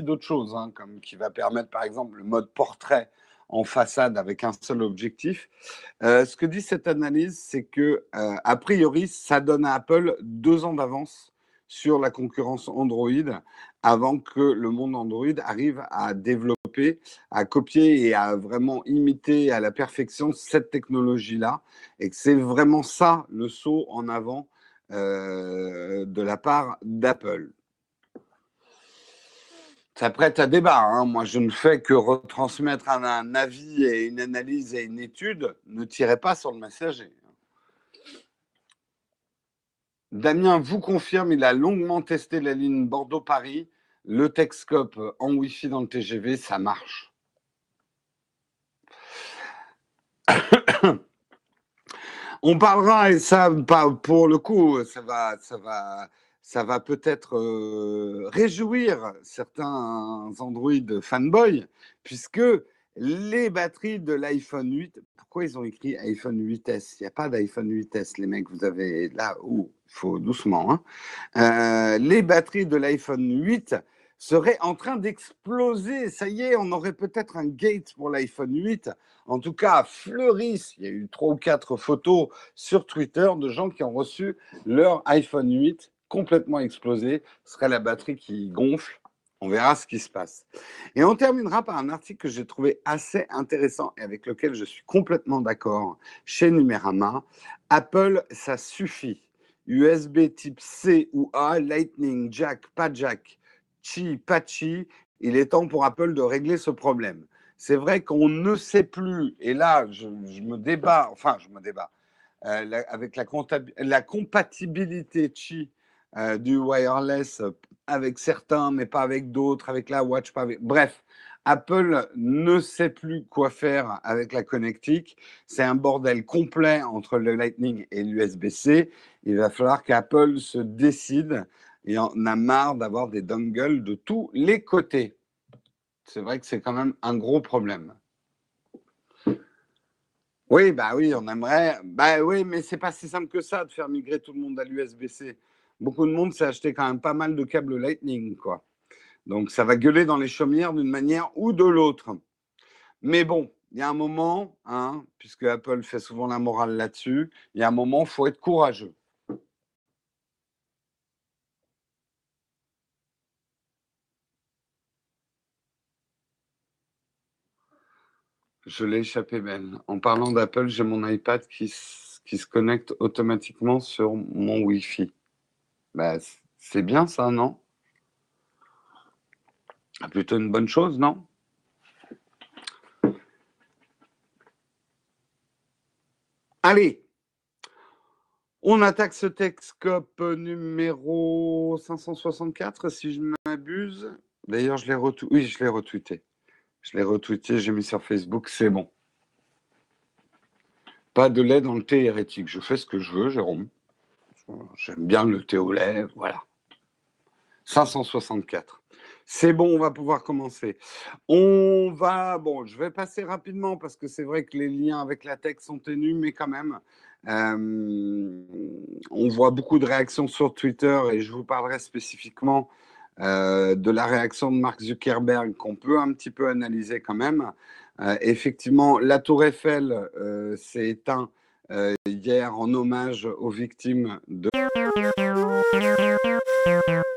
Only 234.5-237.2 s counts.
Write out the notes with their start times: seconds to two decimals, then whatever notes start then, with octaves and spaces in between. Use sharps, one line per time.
234.54 C4 C#5
234.69 C5
234.75 A#3
234.86 G#4
234.96 G#3
235.02 C5
235.17 G3 C5
235.34 G4
235.43 G#4
235.49 A#4
235.73 G3
235.81 G#3 C5
235.98 G3
236.02 G#3
236.24 A#3
236.46 C5
236.66 F3
236.87 E3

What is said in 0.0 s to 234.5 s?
d'autres choses, hein, comme qui va permettre par exemple le mode portrait en façade avec un seul objectif. Euh, ce que dit cette analyse, c'est que euh, a priori, ça donne à Apple deux ans d'avance sur la concurrence Android avant que le monde Android arrive à développer, à copier et à vraiment imiter à la perfection cette technologie-là, et que c'est vraiment ça le saut en avant euh, de la part d'Apple ça prête à débat. Hein. Moi, je ne fais que retransmettre un, avis et une analyse et une étude. Ne tirez pas sur le messager. Damien vous confirme, il a longuement testé la ligne Bordeaux-Paris. Le Texcope en Wi-Fi dans le TGV, ça marche. On parlera, et ça, pour le coup, ça va, peut-être euh, réjouir certains Android fanboys, puisque les batteries de l'iPhone 8, pourquoi ils ont écrit iPhone 8S Il n'y a pas d'iPhone 8S, les mecs, vous avez là où? Il faut doucement. Hein. Euh, les batteries de l'iPhone 8 seraient en train d'exploser. Ça y est, on aurait peut-être un gate pour l'iPhone 8. En tout cas, fleurissent. Il y a eu trois ou quatre photos sur Twitter de gens qui ont reçu leur iPhone 8 complètement explosé, ce serait la batterie qui gonfle. On verra ce qui se passe. Et on terminera par un article que j'ai trouvé assez intéressant et avec lequel je suis complètement d'accord chez Numérama. Apple, ça suffit. USB type C ou A, Lightning, Jack, pas Jack, Chi, pas Chi. Il est temps pour Apple de régler ce problème. C'est vrai qu'on ne sait plus, et là, je, me débat, enfin, je me débat, euh, avec la, la compatibilité Chi euh, du wireless avec certains, mais pas avec d'autres, avec la watch. Bref, Apple ne sait plus quoi faire avec la connectique. C'est un bordel complet entre le Lightning et l'USB-C. Il va falloir qu'Apple se décide et on a marre d'avoir des dongles de tous les côtés. C'est vrai que c'est quand même un gros problème. Oui, bah oui, on aimerait. Bah oui, mais c'est pas si simple que ça de faire migrer tout le monde à l'USB-C beaucoup de monde s'est acheté quand même pas mal de câbles Lightning, quoi. Donc ça va gueuler dans les chaumières d'une manière ou de l'autre. Mais bon, il y a un moment, hein, puisque Apple fait souvent la morale là-dessus, il y a un moment, il faut être courageux. Je l'ai échappé, Ben. En parlant d'Apple, j'ai mon iPad qui se connecte automatiquement sur mon Wi-Fi. Bah, c'est bien ça, non? Ah, Plutôt une bonne chose, non? Allez, on attaque ce Texcope numéro 564, si je m'abuse. D'ailleurs, je l'ai retweeté. Oui, je l'ai retweeté. Je l'ai retweeté, j'ai mis sur Facebook, c'est bon. Pas de lait dans le thé hérétique. Je fais ce que je veux, Jérôme. J'aime bien le thé au lait, voilà. 564. C'est bon, on va pouvoir commencer. On va, bon, je vais passer rapidement parce que c'est vrai que les liens avec la tech sont ténus, mais quand même, euh, on voit beaucoup de réactions sur Twitter et je vous parlerai spécifiquement euh, de la réaction de Mark Zuckerberg qu'on peut un petit peu analyser quand même. Euh, effectivement, la tour Eiffel s'est éteinte hier en hommage aux victimes de